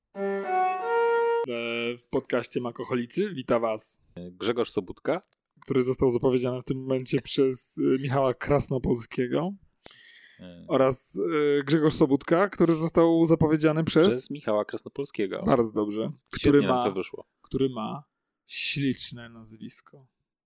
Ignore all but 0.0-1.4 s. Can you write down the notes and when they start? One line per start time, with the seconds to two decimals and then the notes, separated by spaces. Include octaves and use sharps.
0.16 G3
0.47 F#4
0.82 A#4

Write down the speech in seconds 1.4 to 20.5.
w podcaście Makoholicy. Wita was, Grzegorz Sobutka. Który został zapowiedziany w tym momencie przez e, Michała Krasnopolskiego e, oraz e, Grzegorz Sobutka, który został zapowiedziany przez... Przez Michała Krasnopolskiego. Bardzo dobrze. Który ma, to wyszło. który ma śliczne nazwisko.